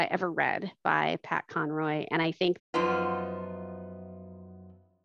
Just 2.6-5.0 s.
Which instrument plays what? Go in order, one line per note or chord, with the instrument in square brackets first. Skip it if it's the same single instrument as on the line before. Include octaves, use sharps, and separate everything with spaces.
[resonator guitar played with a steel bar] F#2 F3 B3 D#4 F4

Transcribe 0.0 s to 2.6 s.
I ever read by Pat Conroy. And I think